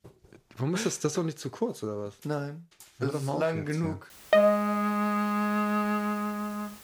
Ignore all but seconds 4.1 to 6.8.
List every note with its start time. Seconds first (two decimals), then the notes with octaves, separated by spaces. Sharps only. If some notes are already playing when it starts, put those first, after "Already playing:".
4.33 G#3 D#5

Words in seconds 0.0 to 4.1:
Warum ist das, das doch nicht zu kurz oder was? Nein. Das doch ist lang genug.